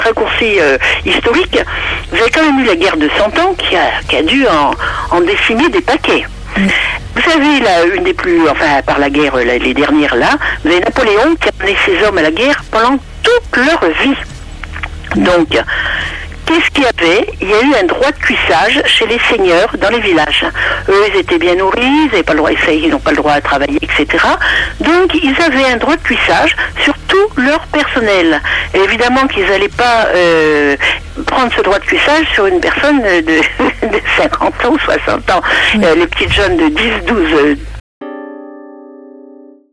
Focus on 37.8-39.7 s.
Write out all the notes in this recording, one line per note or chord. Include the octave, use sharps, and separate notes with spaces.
C4 D4 G4 G#4 C#5 D5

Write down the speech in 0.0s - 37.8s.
un raccourci euh, historique, vous avez quand même eu la guerre de 100 ans qui a, qui a dû en, en décimer des paquets. Vous savez, là, une des plus, enfin, par la guerre, là, les dernières là, vous avez Napoléon qui a mené ses hommes à la guerre pendant toute leur vie. Donc, qu'est-ce qu'il y avait? Il y a eu un droit de cuissage chez les seigneurs dans les villages. Eux, ils étaient bien nourris, ils n'avaient pas le droit, ils n'ont pas le droit à travailler, etc. Donc, ils avaient un droit de cuissage sur tout leur personnel. Et évidemment qu'ils n'allaient pas euh, prendre ce droit de cuissage sur une personne de, de 50 ans ou 60 ans. Euh, les petites jeunes de 10, 12, euh,